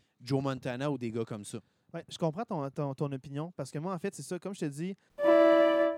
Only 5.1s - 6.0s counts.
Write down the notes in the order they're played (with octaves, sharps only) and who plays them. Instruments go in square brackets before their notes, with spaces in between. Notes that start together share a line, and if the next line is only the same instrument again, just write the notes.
[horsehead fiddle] E4 D5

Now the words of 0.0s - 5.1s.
Joe Montana ou des gars comme ça. Je comprends ton, ton, ton opinion parce que moi, en fait, c'est ça. Comme je te dis,